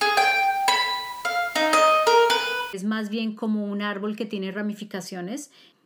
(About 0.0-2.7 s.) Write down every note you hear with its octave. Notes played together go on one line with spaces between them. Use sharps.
G#4
G5
B5
F5
D#4
D#5
A#4
B4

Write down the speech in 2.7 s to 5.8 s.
es más bien como un árbol que tiene ramificaciones.